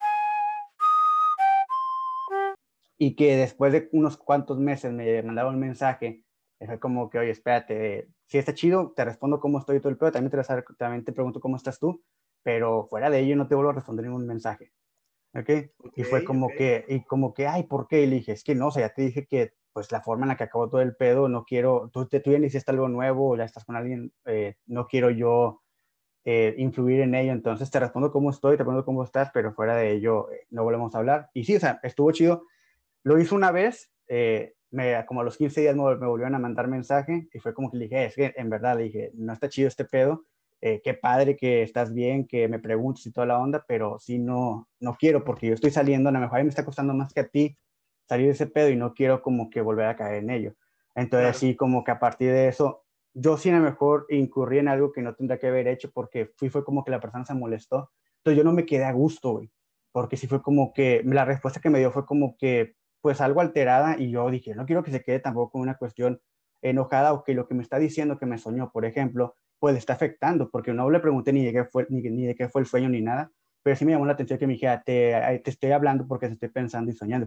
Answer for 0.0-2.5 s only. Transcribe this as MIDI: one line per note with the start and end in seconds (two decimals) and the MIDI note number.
0.01 0.56 80
0.81 1.33 87
1.38 1.62 79
1.70 2.27 84
2.29 2.47 67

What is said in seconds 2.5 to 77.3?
y que después de unos cuantos meses me mandaron un mensaje, fue como que, oye, espérate, si está chido, te respondo cómo estoy todo el pedo, también te, también te pregunto cómo estás tú, pero fuera de ello no te vuelvo a responder ningún mensaje. ¿Ok? y fue como que, y como que, ay, ¿por qué? Y le dije, es que no, o sea, ya te dije que, pues, la forma en la que acabó todo el pedo, no quiero, tú, tú ya hiciste algo nuevo, ya estás con alguien, eh, no quiero yo eh, influir en ello, entonces te respondo cómo estoy, te respondo cómo estás, pero fuera de ello, eh, no volvemos a hablar. Y sí, o sea, estuvo chido. Lo hizo una vez, me, como a los 15 días me, volvieron a mandar mensaje y fue como que le dije, es que en verdad le dije, no está chido este pedo, eh, qué padre que estás bien, que me preguntes y toda la onda, pero sí no, no quiero porque yo estoy saliendo, a lo mejor a mí me está costando más que a ti salir de ese pedo y no quiero como que volver a caer en ello. Entonces sí, como que a partir de eso, yo sí a lo mejor incurrí en algo que no tendría que haber hecho porque fui, fue como que la persona se molestó. Entonces yo no me quedé a gusto, güey, porque sí fue como que la respuesta que me dio fue como que pues algo alterada y yo dije, no quiero que se quede tampoco con una cuestión enojada o que lo que me está diciendo que me soñó, por ejemplo, pues le está afectando, porque no le pregunté ni de qué fue, ni, ni de qué fue el sueño ni nada, pero sí me llamó la atención que me dijera, te, te estoy hablando porque te estoy pensando y soñando.